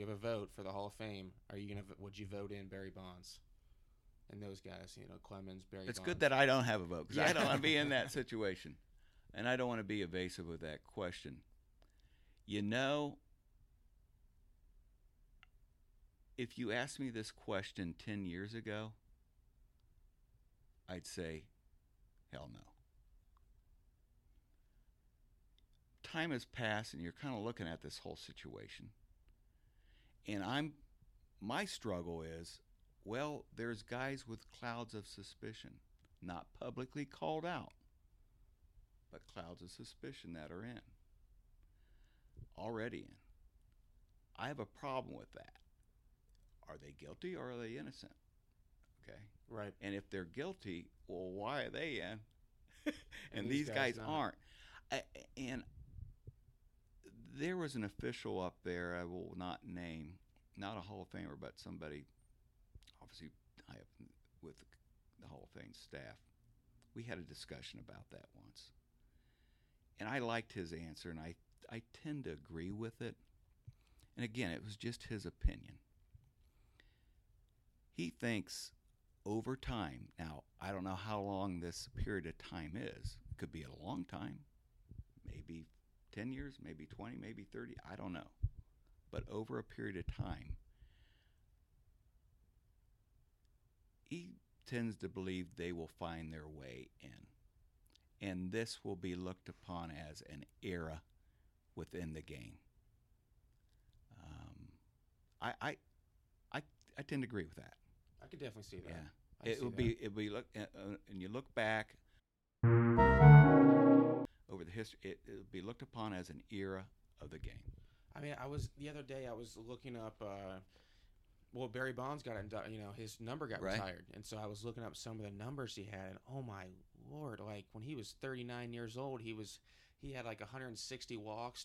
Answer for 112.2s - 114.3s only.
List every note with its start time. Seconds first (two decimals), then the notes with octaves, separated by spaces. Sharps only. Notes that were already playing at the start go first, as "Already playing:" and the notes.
112.63 A#2
112.98 C2 A#4 E5 A#5
113.21 D3 A3 F#5
113.44 B2 D#3 C#4